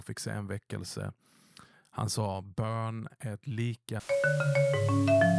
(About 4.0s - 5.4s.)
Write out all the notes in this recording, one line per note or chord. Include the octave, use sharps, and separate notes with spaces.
C#5
D3
C#3
C#5
G#2
C#4
E5
F3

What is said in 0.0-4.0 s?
fick se en väckelse. Han sa bön är ett lika